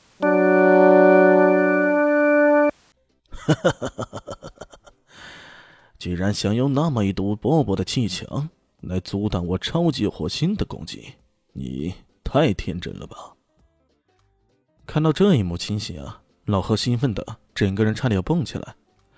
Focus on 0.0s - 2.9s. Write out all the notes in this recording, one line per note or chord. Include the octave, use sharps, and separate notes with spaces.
F#3 D4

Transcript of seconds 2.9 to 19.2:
哈哈哈哈哈！居然想用那么一堵薄薄的气墙来阻挡我超级火星的攻击，你太天真了吧！看到这一幕情形啊，老贺兴奋的整个人差点要蹦起来。